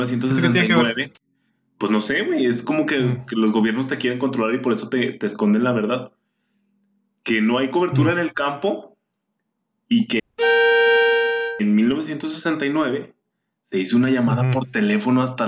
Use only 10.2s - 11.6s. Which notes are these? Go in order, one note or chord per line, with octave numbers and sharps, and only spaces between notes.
A#4 G5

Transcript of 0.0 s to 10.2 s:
¿Eso qué tiene que 1969. Pues no sé, güey, es como que, Mm. que los gobiernos te quieren controlar y por eso te, te esconden la verdad. Que no hay cobertura Mm. en el campo y que